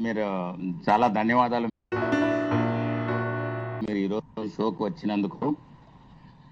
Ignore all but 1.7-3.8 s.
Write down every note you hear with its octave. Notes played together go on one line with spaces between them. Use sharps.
A#1 A#2 F#4
E4
D4
E4
A#1 A#2
A#1 A#2 F#4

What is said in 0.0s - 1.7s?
మీరు చాలా ధన్యవాదాలు.